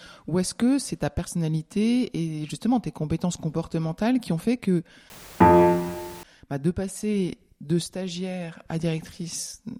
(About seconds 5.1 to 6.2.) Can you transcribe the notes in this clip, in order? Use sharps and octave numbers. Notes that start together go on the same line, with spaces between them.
F2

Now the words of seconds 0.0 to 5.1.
ou est-ce que c'est ta personnalité et justement tes compétences comportementales qui ont fait que